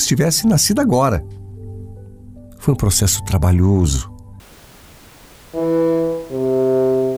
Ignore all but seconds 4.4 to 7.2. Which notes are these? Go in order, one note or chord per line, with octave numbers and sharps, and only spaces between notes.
E3
C3